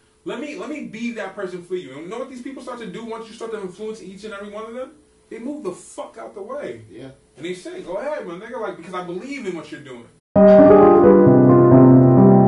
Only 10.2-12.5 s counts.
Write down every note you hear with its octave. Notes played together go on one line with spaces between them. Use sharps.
G3 D#5
D4
G4
G#4
F4
G#4
G3 B4
C3
F4
C3
F4
G3